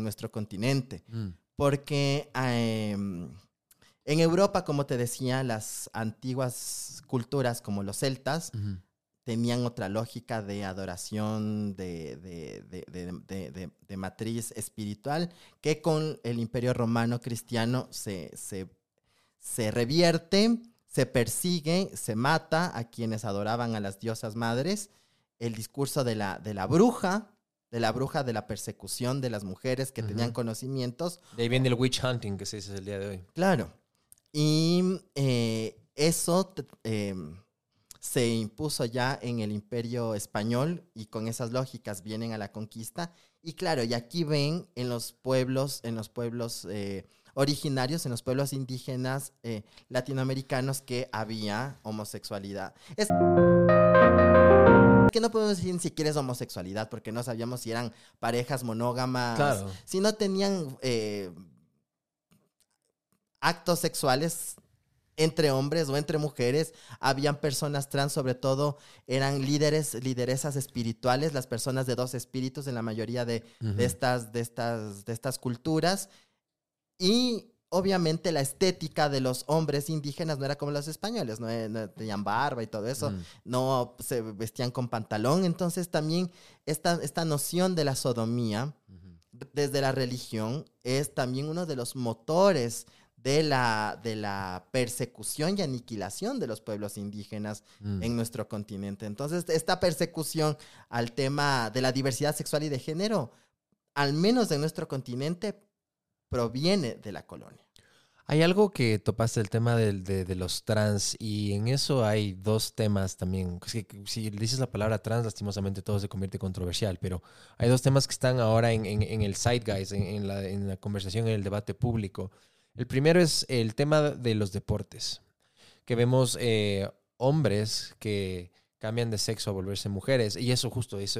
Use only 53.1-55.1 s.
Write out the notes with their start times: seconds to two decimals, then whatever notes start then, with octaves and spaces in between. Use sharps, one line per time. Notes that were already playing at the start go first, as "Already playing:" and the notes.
Already playing: G2 F3 C4 D#5 F5
53.21 F4
53.37 A#1 A#2 F3 C5
53.69 D#5
53.94 C5
54.01 F2 F3 A#3 D#5
54.18 D#5
54.34 C5
54.50 G4
54.66 C2 A#2 G3 C4 A#4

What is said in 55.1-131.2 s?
que no podemos decir ni siquiera es homosexualidad porque no sabíamos si eran parejas monógamas, Claro. si no tenían eh, actos sexuales entre hombres o entre mujeres, habían personas trans, sobre todo eran líderes, lideresas espirituales, las personas de dos espíritus en la mayoría de, de estas, de, estas, de estas culturas. Y obviamente la estética de los hombres indígenas no era como los españoles, no, Eh, no tenían barba y todo eso, Mm. no se vestían con pantalón. Entonces también esta, esta noción de la sodomía desde la religión es también uno de los motores de la, de la persecución y aniquilación de los pueblos indígenas Mm. en nuestro continente. Entonces, esta persecución al tema de la diversidad sexual y de género, al menos en nuestro continente, proviene de la colonia. Hay algo que topaste el tema de, de los trans y en eso hay dos temas también. Es que si dices la palabra trans, lastimosamente todo se convierte controversial, pero hay dos temas que están ahora en, en- en el zeitgeist, en, en la, en la conversación, en el debate público. El primero es el tema de los deportes, que vemos eh, hombres que cambian de sexo a volverse mujeres. Y eso justo, eso